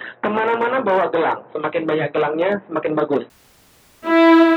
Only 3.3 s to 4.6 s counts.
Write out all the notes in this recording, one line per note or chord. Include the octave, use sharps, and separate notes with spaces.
E4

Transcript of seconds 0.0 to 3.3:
Ke mana-mana bawa gelang. Semakin banyak gelangnya, semakin bagus.